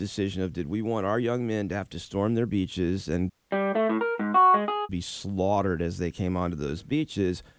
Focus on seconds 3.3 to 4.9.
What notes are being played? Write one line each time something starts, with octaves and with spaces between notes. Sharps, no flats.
G3
A3
A2
A#4
G#2
F#4
G#3
G#4